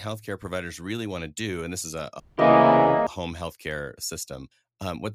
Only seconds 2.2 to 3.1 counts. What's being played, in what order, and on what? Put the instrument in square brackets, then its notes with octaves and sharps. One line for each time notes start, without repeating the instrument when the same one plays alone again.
[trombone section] C2 E3 [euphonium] C#3 [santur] A#3 D#5 [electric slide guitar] G4 E5 G#5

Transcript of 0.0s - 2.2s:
healthcare providers really want to do, and this is a, a